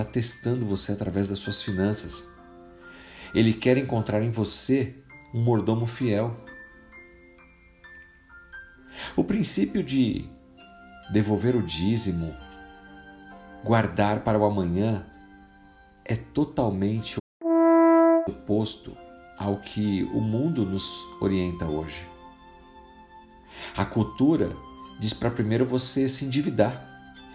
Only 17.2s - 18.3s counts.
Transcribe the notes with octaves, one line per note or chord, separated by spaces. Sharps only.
E4